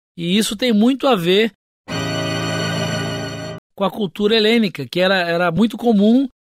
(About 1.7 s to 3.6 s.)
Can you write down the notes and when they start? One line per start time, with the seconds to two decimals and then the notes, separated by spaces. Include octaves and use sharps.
1.89 E2 A2 C#3 G4 D#5 F#6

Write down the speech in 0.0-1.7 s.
E isso tem muito a ver